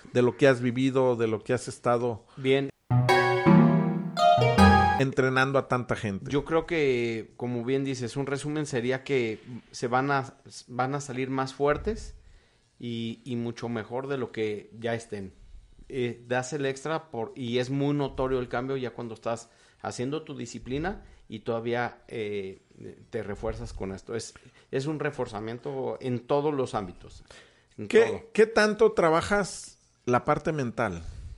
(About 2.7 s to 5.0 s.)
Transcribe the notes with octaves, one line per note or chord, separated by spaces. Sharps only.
B2
F#4 C#5 G5 B5 G#6 C#7
E3 F3 G3 A#3
D#5 F5
B2 A#4
F2 G3 G5 G#5 D#6 G#6